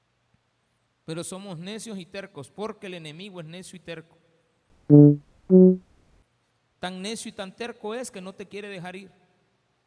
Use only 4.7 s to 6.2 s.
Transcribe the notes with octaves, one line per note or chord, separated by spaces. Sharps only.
D3
F#3